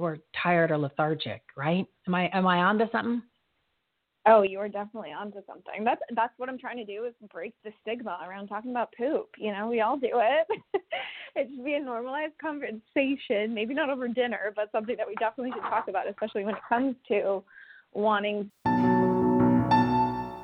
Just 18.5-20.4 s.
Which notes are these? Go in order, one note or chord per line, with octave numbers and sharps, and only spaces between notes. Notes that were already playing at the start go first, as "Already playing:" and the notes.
B1 A5
F#3
F#3
B1
B1
B1
A5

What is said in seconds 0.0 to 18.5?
we're tired or lethargic, right? Am I am I onto something? Oh, you are definitely onto something. That's that's what I'm trying to do is break the stigma around talking about poop. You know, we all do it. it should be a normalized conversation, maybe not over dinner, but something that we definitely should talk about, especially when it comes to wanting